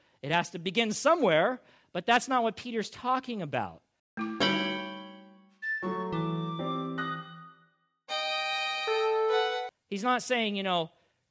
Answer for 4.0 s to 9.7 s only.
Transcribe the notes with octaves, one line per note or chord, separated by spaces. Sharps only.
A3 E4 D6
G3 D#4 F#4 C#5 G5 B5
A6
F#3 A3 C#6
E3 D6
C4 G4 D5
D#6 F#6 A#6
D#5 G5
A4
B4 F#5